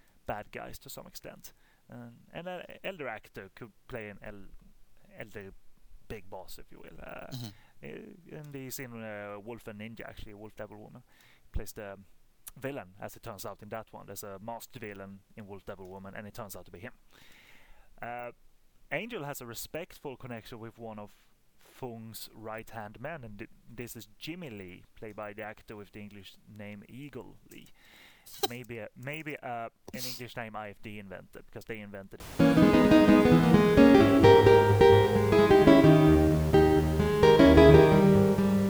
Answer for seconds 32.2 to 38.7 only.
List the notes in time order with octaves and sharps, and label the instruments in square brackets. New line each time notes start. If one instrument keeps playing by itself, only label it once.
[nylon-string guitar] E3 A#3 C#4
B3 D#4
G#3
B3 D#4
G#3
B3 D#4
G#3 B3 D#4
B3
E3
A#3
G#3
G#3 A#3 C#4
G4
G#2 C#4 E4
G#2 G4 A#4
G#2 G4 A#4
G#2
G4 A#4
G#2
G#3
E4 G#4
G#3
D#4 G4
D#3
C#4 E4
D#3 D#4 G4
D#2
D#2
D#2 D#4 G4
D#2
G#3
D#3 G4 A#4
C#4 E4
D#2
E4 G#4
D#3
G4 A#4
G3
G#2
G3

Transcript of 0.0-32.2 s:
bad guys to some extent. Um, and an elder actor could play an el- elder big boss, if you will. Uh, uh, and he's in uh, Wolf and Ninja, actually, Wolf Devil Woman. He Plays the villain, as it turns out in that one. There's a masked villain in Wolf Devil Woman, and it turns out to be him. Uh, Angel has a respectful connection with one of Fung's right-hand man, and this is Jimmy Lee, played by the actor with the English name Eagle Lee. maybe a, maybe uh, an English name IFD invented because they invented